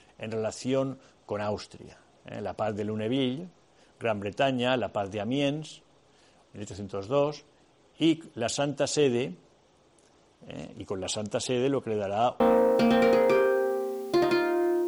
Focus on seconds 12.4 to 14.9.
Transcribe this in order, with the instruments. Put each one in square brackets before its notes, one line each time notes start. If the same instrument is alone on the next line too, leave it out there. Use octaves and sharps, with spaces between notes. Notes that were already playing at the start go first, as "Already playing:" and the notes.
Already playing: [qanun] A#3 C4 D#4
A#3
C4
A#4
G#4
G4
F4
D#4
F4